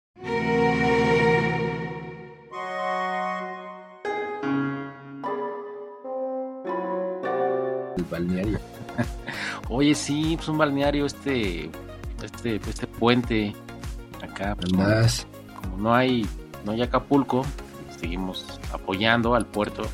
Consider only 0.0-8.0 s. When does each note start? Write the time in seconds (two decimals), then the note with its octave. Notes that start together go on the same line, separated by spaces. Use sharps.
0.22 D2 C3 E3 F#4 A#4
2.52 F#3 F#4 D#5 C6 C#6
4.05 G#4
4.43 C#3
5.24 G#4 D5 B5
6.04 C4
6.65 F#3 E4 F4 B5
7.23 C3 F#4 D5 F#5